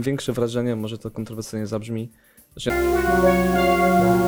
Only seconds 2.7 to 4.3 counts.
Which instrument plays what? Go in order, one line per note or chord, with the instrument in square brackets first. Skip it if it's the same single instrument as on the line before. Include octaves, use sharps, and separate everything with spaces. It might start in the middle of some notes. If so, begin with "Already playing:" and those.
Already playing: [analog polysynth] C2 F4
F#4
F#3
C#5
C2 F5
A#2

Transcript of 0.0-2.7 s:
większe wrażenie, może to kontrowersyjnie zabrzmi, że